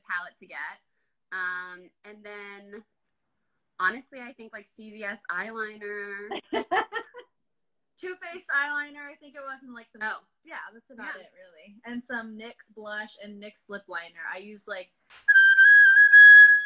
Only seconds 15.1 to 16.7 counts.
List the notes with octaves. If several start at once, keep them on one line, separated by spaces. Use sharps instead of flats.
G#6
G6
G6
G#6
G6
G#6
G#6